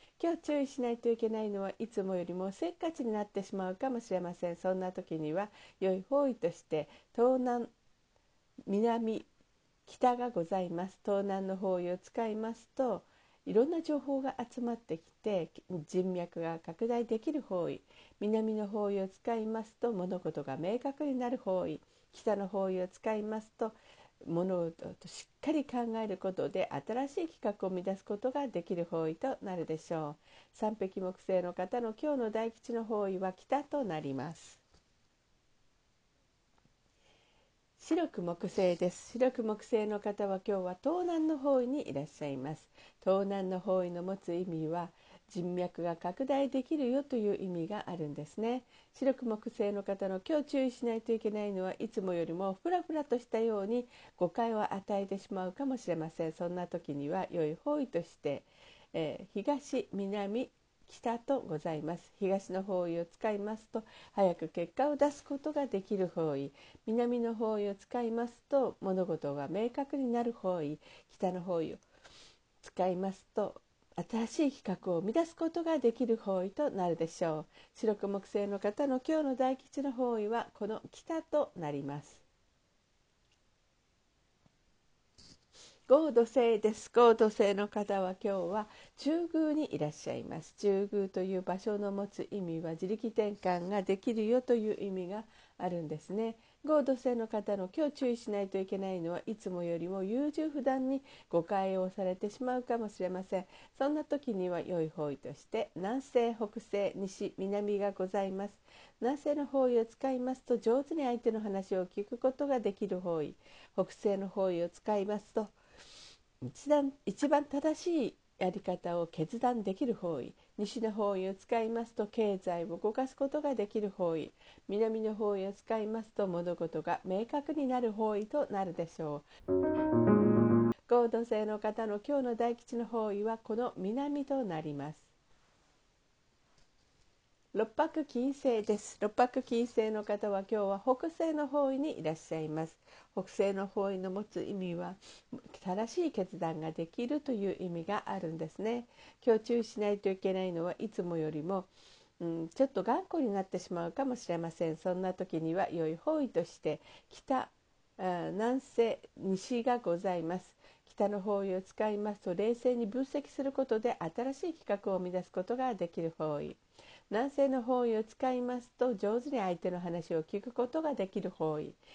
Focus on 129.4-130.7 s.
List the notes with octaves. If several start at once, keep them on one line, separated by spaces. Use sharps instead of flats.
F#2
D#4
D#4
A#2
G#3
A#2
A#2
A#2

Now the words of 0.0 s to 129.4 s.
今日注意しないといけないのはいつもよりもせっかちになってしまうかもしれません。そんな時には良い方位として東南南北がございます東南の方位を使いますといろんな情報が集まってきて人脈が拡大できる方位南の方位を使いますと物事が明確になる方位北の方位を使いますと物事としっかり考えることで新しい企画を生み出すことができる方位となるでしょう。三匹木星の方の今日の大吉の方位は北となります。白く木星です。白く木星の方は今日は東南の方位にいらっしゃいます。東南の方位の持つ意味は人脈が拡大できるよという意味があるんですね。白く木星の方の今日注意しないといけないのはいつもよりもふらふらとしたように誤解を与えてしまうかもしれません。そんな時には良い方位として、えー、東南北とございます。東の方位を使いますと早く結果を出すことができる方位。南の方位を使いますと物事が明確になる方位。北の方位を使いますと新しい企画を生み出すことができる方位となるでしょう。白く木星の方の今日の大吉の方位はこの北となります。合土星です。合土星の方は今日は中宮にいらっしゃいます。中宮という場所の持つ意味は自力転換ができるよという意味があるんですね。合土星の方の今日注意しないといけないのはいつもよりも優柔不断に誤解をされてしまうかもしれません。そんな時には良い方位として南西、北西、西、南がございます。南西の方位を使いますと上手に相手の話を聞くことができる方位。北西の方位を使いますと一段一番正しいやり方を決断できる方位。西の方位を使いますと経済を動かすことができる方位。南の方位を使いますと物事が明確になる方位となるでしょ